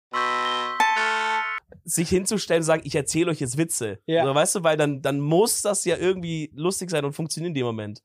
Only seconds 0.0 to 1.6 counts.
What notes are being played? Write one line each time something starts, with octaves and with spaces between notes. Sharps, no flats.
B2 C6 C#6 E6 G6 B6
A#6 G7
A5 C#7 D#7
A3 F6 F#6 A6 C#7 F7
A6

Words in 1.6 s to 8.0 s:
sich hinzustellen und sagen, ich erzähle euch jetzt Witze. Ja. So, weißt du, weil dann dann muss das ja irgendwie lustig sein und funktionieren in dem Moment.